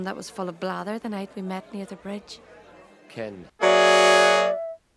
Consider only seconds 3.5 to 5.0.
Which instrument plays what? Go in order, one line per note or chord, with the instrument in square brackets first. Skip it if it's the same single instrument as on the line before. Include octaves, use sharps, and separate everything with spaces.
[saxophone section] F#3 A#3 F#4 [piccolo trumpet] G#4 [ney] D5 [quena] E5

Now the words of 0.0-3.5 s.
that was full of blather the night we met near the bridge. Ken,